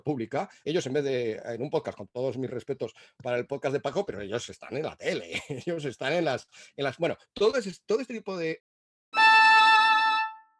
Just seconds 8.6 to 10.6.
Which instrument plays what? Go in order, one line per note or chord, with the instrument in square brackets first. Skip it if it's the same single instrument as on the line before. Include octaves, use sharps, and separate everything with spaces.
[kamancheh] A5 E6